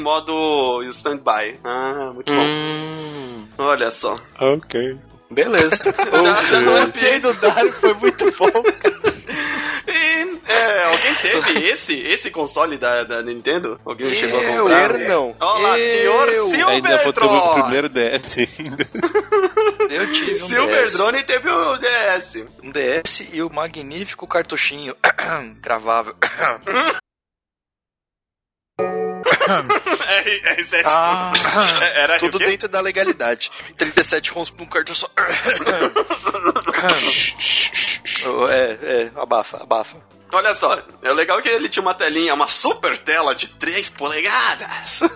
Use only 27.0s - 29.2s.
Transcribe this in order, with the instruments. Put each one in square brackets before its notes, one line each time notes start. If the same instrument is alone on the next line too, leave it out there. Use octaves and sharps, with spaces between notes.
[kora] F#3 [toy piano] A4